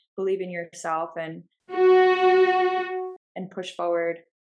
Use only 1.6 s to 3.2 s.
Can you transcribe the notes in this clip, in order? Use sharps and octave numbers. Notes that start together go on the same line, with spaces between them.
F#4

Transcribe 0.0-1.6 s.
believe in yourself and